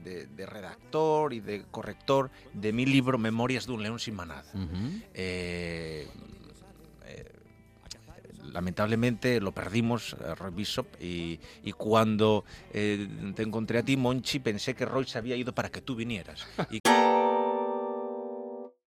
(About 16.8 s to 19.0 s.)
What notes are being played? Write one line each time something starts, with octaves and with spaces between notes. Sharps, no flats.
A#3 B3 G4 A4 D5 A#5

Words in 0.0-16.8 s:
de- de redactor y de corrector de mi libro Memorias de un león sin manada. Eh, eh, lamentablemente lo perdimos, eh, Roy Bishop, y, y cuando eh, te encontré a ti, Monchi, pensé que Roy se había ido para que tú vinieras y